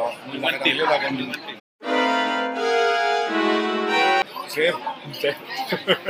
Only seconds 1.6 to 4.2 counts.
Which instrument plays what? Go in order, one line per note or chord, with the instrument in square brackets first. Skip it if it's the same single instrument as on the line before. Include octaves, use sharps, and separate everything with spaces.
[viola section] A3 C4 D#4 B4 D5 F5
G#4 A#4 F5 F#5 G#5
G#3 A3 E4 F#4
F#3 A3 F#4 B4 G5 A#5